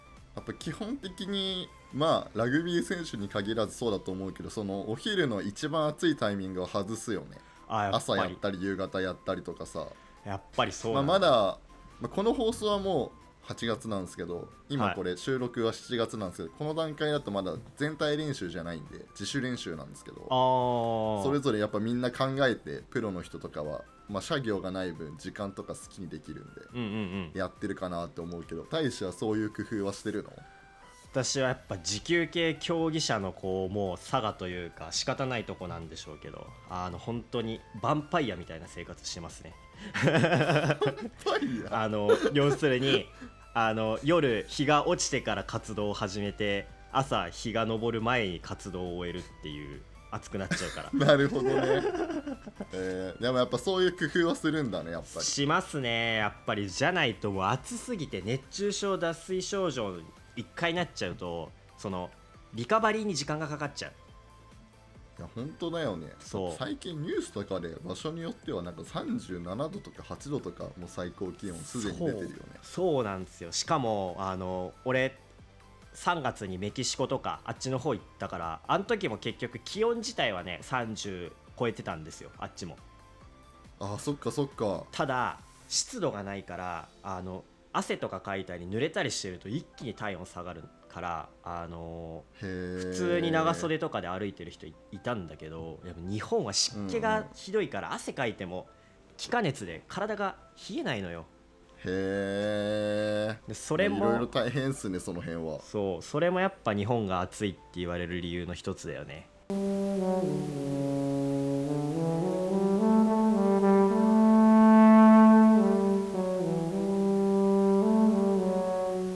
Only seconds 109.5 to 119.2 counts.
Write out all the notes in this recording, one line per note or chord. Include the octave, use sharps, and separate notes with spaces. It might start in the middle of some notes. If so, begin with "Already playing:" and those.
Already playing: G3
F#3
D3
C#3
D3
E3
F#3
G3
A3
A3
G3
G3
A3
G3
F#3
E3
G3
A3
G3
F#3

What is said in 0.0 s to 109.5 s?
やっぱ基本的にまあラグビー選手に限らずそうだと思うけどそのお昼の一番暑いタイミングを外すよね。あ朝やったり夕方やったりとかさ。やっぱりそうまあ、まだ、まあ、この放送はも う8月なんですけどはい。今これ収録は7月なんですけど、この段階だとまだ全体練習じゃないんで自主練習なんですけどそれぞれやっぱみんな考えてプロの人とかは、まあ、作業がない分時間とか好きにできるんでやってるかなって思うけど大使はそういう工夫はしてるの？私はやっぱ持久系競技者のこうもう差がというか仕方ないとこなんでしょうけどあの本当にヴァンパイアみたいな生活してますね。あの要するにあの夜日が落ちてから活動を始めて朝日が昇る前に活動を終えるっていう熱くなっちゃうから。なるほどね、えーでもやっぱそういう工夫はするんだねやっぱり。しますねやっぱり。じゃないともう暑すぎて熱中症脱水症状一回なっちゃうとそのリカバリーに時間がかかっちゃう。いや本当だよね。そう。最近ニュースとかで場所によってはなんか37度とか8度とかもう最高気温すでに出てるよね。そう。そうなんですよ。しかもあの俺 3月にメキシコとかあっちの方行ったからあの時も結局気温自体はね30超えてたんですよ。あっちも。あそっかそっか。ただ湿度がないからあの汗とかかいたり濡れたりしてると一気に体温下がるからあの普通に長袖とかで歩いてる人いいたんだけどやっぱ日本は湿気がひどいから汗かいても気化熱で体が冷えないのよ。へえでそれもいろいろ大変っすねその辺は。そうそれもやっぱ日本が暑いって言われる理由の一つだよね。